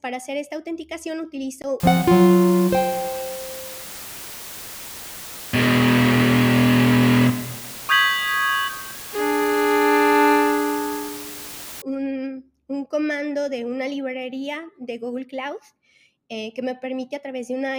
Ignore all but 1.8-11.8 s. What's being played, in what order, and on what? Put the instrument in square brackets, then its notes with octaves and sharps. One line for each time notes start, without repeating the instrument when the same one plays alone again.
[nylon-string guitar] F3 C4 F#5
F#3 F4
C5 G5
[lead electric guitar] B2 G#3
[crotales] C#6 D#6 G6 G#6 B6 F#7
[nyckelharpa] D4 G#4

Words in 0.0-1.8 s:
para hacer esta autenticación utilizo